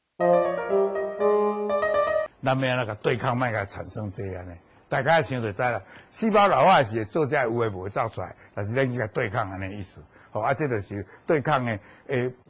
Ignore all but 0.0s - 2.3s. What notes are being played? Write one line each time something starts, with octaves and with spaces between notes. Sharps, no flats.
F3 D#5
D5
C#5
A#4
G3 E5
D#5
G#3 D5
D5
D#5
D5
D#5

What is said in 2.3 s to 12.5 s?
咱要安怎个对抗，麦个产生这样呢？大家想就知了，细胞老化是做这有诶无会造出来，但是咱去甲对抗安尼意思。好，啊，这就是对抗诶，诶，